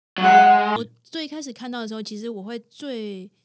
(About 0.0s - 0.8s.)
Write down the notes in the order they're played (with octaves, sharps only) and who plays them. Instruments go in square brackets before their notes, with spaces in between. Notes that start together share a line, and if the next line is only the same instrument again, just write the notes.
[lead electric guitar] F#3
[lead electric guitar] G#3 [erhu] F#5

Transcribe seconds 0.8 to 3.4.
我，最开始看到的时候，其实我会最